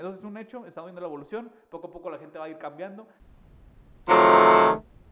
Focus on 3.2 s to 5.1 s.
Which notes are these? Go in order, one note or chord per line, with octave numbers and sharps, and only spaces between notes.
C3 D#3 F3 F#3 A3